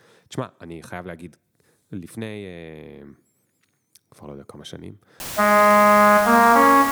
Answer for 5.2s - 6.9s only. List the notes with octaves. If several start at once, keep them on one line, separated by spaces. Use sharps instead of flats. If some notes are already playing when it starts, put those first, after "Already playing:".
G#3
A#3
C#4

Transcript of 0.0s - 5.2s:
תשמע, אני חייב להגיד, לפני, אה, כבר לא יודע כמה שנים,